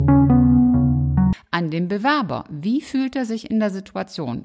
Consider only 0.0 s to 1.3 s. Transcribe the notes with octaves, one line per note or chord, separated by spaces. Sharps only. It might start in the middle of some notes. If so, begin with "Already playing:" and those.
Already playing: D#2 C#3
C#4
B3
D#2 C#3
F#3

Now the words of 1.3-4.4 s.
an den Bewerber. Wie fühlt er sich in der Situation?